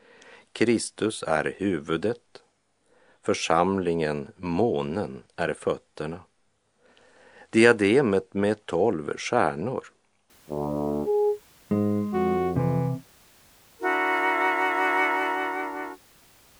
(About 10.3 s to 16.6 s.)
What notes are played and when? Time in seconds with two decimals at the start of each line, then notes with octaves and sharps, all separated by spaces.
10.50 D2
11.06 G#4
11.71 G#2 G#3
12.13 F2 F#4
12.56 C3 E3
13.80 D4 E4 F#4 A#4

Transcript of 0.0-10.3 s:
Kristus är huvudet, församlingen, månen, är fötterna. Diademet med tolv stjärnor